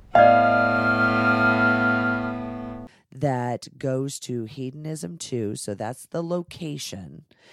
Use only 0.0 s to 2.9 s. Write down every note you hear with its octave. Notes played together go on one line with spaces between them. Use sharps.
A2 B3 D5 D#5 F5 F6